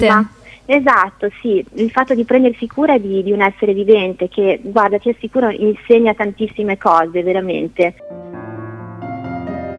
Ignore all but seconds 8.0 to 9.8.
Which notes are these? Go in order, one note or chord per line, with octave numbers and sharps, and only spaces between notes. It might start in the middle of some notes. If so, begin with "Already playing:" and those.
Already playing: D5
F3
A2
A2
F3
C3 F5
F2 F5
G3 D#5